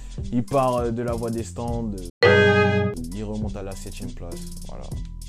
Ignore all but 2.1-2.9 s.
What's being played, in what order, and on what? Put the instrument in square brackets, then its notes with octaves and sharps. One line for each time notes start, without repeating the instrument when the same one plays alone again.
[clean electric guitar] B1 G2 D#4 [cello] G#4 [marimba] B4